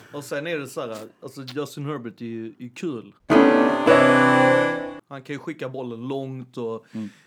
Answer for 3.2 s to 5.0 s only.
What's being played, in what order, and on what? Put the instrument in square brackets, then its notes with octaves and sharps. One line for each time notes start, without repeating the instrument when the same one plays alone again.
[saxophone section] C3 D4 [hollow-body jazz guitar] D#3 A3 B3 [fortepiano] C#4 E4
[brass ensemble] C3 C4 [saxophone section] E3 D4 [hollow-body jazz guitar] E4 [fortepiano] B4 C#5 D#5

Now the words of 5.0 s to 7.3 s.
Han kan ju skicka bollen långt och,